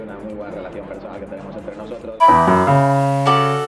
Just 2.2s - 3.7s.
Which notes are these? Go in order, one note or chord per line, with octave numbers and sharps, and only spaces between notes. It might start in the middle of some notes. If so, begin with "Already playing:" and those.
Already playing: E4 B4 D5 G5
E2
F#2
C#3
C#4 F#4 A4 D5